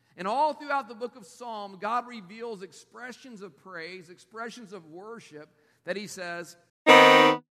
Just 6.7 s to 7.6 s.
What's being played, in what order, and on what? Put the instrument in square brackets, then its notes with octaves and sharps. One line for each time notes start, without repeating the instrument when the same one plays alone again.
[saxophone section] D#3 B3 C4 D#4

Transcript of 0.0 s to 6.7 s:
And all throughout the book of Psalms, God reveals expressions of praise, expressions of worship that he says,